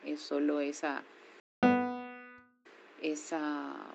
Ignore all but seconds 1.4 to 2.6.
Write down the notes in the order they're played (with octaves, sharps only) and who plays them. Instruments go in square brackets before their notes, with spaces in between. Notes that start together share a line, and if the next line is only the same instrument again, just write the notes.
[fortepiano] B3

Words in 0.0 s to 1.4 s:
Es solo esa,